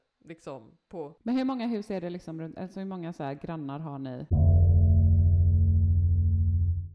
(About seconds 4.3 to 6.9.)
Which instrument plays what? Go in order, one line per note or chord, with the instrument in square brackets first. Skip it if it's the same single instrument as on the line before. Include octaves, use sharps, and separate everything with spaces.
[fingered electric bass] F1 D2